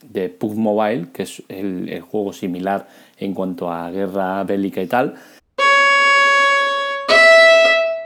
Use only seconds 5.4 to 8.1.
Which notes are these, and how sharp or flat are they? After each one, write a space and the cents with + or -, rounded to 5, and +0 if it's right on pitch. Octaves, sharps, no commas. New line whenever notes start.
C#5 +10
E5 -5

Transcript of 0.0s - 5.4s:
de PUBG Mobile, que es el, juego similar en cuanto a guerra bélica y tal,